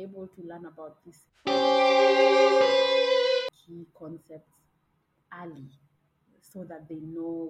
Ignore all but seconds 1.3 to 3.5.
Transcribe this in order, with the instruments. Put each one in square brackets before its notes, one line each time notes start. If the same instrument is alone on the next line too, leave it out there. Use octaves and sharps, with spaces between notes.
[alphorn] C#4 [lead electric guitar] G4 [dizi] C5
[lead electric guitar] B4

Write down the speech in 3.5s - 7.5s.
key concepts early so that they know